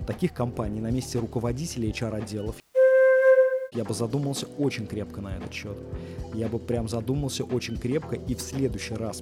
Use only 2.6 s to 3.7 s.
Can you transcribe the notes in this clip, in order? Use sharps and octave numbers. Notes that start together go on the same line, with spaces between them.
C5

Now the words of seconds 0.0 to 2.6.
таких компаний, на месте руководителей HR-отделов